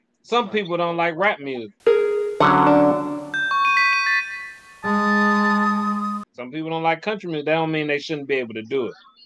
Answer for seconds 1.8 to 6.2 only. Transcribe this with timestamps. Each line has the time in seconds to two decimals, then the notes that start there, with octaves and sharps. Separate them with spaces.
1.86 G#4 A#4
2.40 D3 F#3 C#4 F#5
2.66 D4
3.34 G6
3.51 C#6
3.65 D#7
3.77 B6
3.93 D#7
4.06 A6
4.84 G#3 A5 D#6